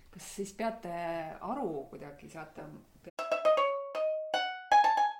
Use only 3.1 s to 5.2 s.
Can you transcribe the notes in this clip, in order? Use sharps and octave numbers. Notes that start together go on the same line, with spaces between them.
E5
E5
D#5
C#5
D#5
F#5
G#5
A5
G#5